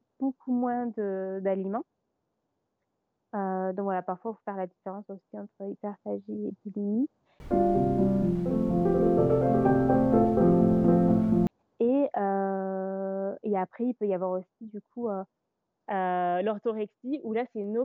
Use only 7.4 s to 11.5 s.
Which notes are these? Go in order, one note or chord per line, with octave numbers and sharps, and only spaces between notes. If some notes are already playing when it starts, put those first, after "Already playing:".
G3 D4 F4
C3 G4
G3 D4
F3
A3 C4
F3 F4
G4
A3 C4
F4 A4
C3 A4 D5
A4 D5
A3 C4 C5 F5
G4
C3 D5 G5
A3 C4 D5 G5
A2 F4 A4
F3 C4 G4
A2
F3 C4
A2
F3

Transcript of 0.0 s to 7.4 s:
beaucoup moins d'aliments. Donc voilà, parfois, il faut faire la différence aussi entre hyperphagie et boulimie.